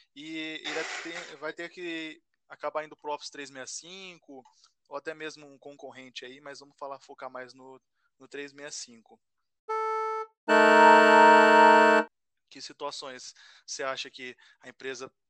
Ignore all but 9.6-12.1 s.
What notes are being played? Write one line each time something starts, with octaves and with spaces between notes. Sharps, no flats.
A4
A3 D#4 A#4 A5 F#6